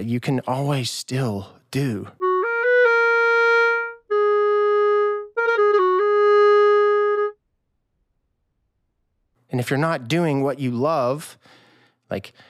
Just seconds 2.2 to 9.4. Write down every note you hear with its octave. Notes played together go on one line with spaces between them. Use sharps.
F#4
A#4
B4
A#4
G#4
A#4
A#4
G#4
G#4
F#4
G#4
G#4